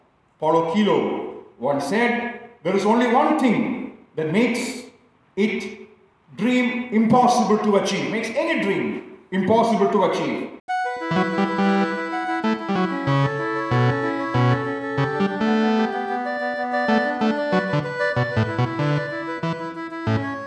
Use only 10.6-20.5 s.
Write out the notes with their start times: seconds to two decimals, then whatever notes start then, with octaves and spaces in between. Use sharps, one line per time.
10.69 F#5
10.85 B4
11.01 E4
11.11 E3
11.16 F#3 B4
11.32 E4
11.38 G3
11.48 B4
11.58 G3
11.64 E4
11.81 B4
11.97 E4
12.12 F#5
12.28 E4
12.44 A3 E4
12.60 E4
12.69 G3
12.75 F#3 E4
12.91 C#4
13.07 C#3 C#5
13.23 A4
13.39 E4
13.55 C#5
13.71 B2 A4
13.87 C#4
14.03 E4
14.19 C#5
14.34 B2 C#4
14.50 A4
14.66 C#4
14.82 A4
14.98 C#3 G4
15.14 D4
15.20 G3
15.29 D4
15.41 A3
15.46 B3
15.61 B3
15.78 G4
15.93 B3
16.09 B3
16.25 D5
16.40 B3
16.57 B3
16.72 D5
16.88 A3 B3
17.05 D4
17.21 A3 D4
17.37 D5
17.52 F#3 B4
17.68 D3 B4
17.84 B4
17.99 D5
18.16 B2 D5
18.31 B4
18.36 A2
18.47 E4
18.58 B2
18.64 E4
18.79 D3 B4
18.96 D5
19.11 E4
19.28 B4
19.43 E3 B4
19.59 E4
19.75 E4
19.91 E4
20.07 A2 C#4
20.22 C#5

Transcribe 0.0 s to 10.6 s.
polo കീലോ one Z there is only one thing that makes it dream impossible to achieve makes any dream impossible to achieve,